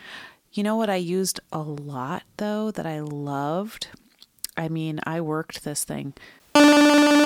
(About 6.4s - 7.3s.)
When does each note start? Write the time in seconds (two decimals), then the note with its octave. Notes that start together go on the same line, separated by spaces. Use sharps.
6.55 D4